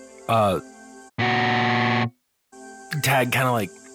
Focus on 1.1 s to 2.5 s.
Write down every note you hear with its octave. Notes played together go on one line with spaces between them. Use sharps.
A#2 F#4